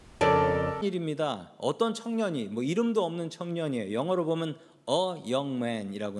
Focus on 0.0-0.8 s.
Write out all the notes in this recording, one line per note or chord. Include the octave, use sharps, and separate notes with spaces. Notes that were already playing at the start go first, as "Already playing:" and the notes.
F2 C#3 A4 A#4 D5 A5